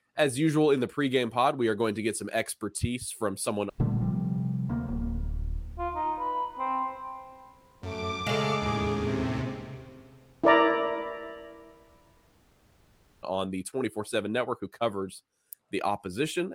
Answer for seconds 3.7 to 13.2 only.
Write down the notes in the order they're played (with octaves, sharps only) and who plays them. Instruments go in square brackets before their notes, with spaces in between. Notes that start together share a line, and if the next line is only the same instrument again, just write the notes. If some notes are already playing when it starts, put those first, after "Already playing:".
[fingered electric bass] A#2 D3 G3 A3
C3 F3 G3
D2 A#3
D1
[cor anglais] F4
D#4
B4
C4
[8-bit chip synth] F#2 [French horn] A3 [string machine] D6
[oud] C#3 G#3 [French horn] A3 [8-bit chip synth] A4 F5
[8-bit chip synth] D#2 A2 [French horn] G#4
[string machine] C3
[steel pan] E4 A#4 D5 A#5